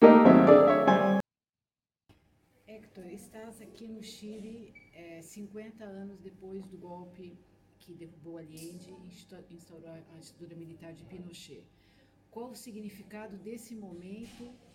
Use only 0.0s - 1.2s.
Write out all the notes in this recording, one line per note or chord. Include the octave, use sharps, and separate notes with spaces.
A#3 D#4 G4 A4 A#4 D#5
G#1 F#3 C4 E5
D4 G#4 A4 D5
C#5 E5
G3 C5 G#5